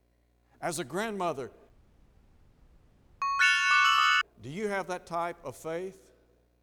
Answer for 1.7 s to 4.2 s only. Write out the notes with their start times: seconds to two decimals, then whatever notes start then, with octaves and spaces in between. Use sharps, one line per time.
3.22 C#6
3.39 F6 F#6 A6 C#7 E7 F7
3.71 D6
3.84 E6 F#7
3.98 D#6